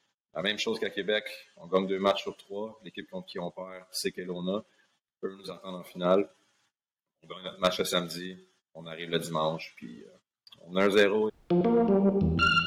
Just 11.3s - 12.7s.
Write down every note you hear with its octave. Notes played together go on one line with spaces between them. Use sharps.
F3
A#3
G3
E2
F6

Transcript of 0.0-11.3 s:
La même chose qu'à Québec, on gagne deux matchs sur trois. L'équipe contre qui on perd, c'est Kelowna. Eux nous attendent en finale. On gagne notre match le samedi. On arrive le dimanche. Puis euh, on a un zéro.